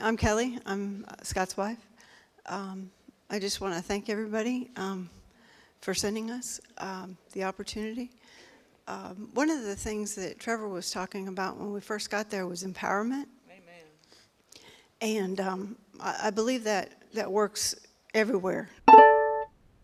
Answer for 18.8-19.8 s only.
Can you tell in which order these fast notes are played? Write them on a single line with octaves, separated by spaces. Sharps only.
A5 A4 D5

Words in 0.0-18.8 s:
I'm Kelly. I'm uh, Scott's wife. Um, I just want to thank everybody um, for sending us um, the opportunity. Um, one of the things that Trevor was talking about when we first got there was empowerment. Amen. And um, I, I, believe that that works everywhere.